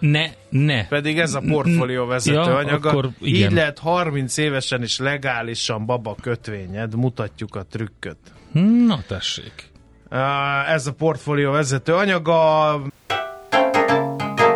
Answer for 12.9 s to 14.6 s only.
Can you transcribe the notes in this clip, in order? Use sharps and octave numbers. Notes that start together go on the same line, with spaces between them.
G4 E5 F#5
A3 C4 C#4 E4 F5 G5
G3 A3 G#4 A#4
C#3 A#3 E4 A5
G#3
F#3 A3 A#3 G#4 A#4 D#5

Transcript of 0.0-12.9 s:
Ne, ne. Pedig ez a portfólió vezető Ja, anyaga. akkor igen. Így lehet 30 évesen is legálisan baba kötvényed, mutatjuk a trükköt. Na tessék. Ez a portfólió vezető anyaga.